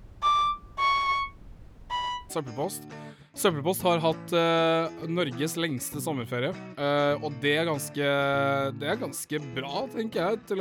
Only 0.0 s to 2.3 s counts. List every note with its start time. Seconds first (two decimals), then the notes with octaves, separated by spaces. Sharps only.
0.23 D6
0.80 C#6
1.91 B5